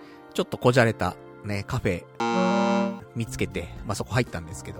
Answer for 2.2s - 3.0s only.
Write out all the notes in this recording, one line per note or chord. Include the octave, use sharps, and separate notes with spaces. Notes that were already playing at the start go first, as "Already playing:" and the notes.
Already playing: A#2
F#3
G3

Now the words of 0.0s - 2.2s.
ちょっとこじゃれたね、カフェ